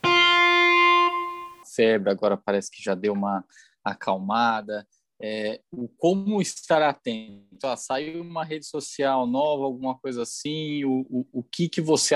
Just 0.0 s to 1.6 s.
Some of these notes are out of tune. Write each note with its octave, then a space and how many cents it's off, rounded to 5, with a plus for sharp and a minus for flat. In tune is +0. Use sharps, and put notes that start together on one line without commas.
F4 +0